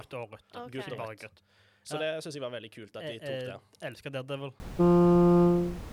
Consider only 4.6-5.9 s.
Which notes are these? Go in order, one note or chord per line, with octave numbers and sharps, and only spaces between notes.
F3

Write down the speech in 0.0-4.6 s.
gult og rødt. Okay. Gult og rødt. Så det syns jeg var veldig kult at de tok det. jeg elsker Daredevil.